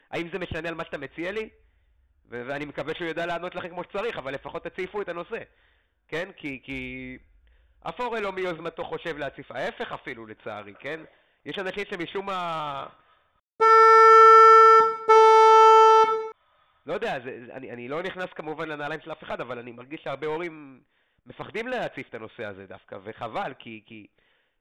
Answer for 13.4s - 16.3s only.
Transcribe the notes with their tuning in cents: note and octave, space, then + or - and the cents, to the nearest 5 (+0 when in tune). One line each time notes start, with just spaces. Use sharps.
A4 +25
A4 +10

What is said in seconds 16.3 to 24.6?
לא יודע, זה, אני, אני לא נכנס כמובן לנעליים של אף אחד, אבל אני מרגיש שהרבה הורים מפחדים להציף את הנושא הזה דווקא, וחבל, כי, כי